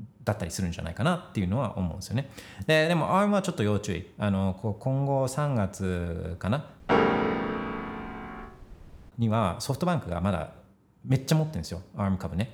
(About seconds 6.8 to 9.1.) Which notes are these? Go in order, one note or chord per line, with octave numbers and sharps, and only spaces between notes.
B1 F2 A2 C#3 G3 A#4